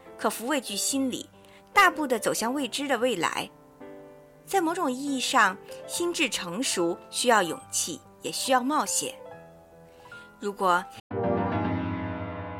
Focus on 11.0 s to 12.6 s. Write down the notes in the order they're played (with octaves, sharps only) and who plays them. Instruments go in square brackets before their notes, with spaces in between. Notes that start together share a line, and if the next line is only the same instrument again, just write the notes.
[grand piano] G2 [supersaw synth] A#2 G3 A#3
[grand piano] F2
G2
G#2
F2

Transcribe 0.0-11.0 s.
克服畏惧心理，大步地走向未知的未来。在某种意义上，心智成熟需要勇气，也需要冒险。如果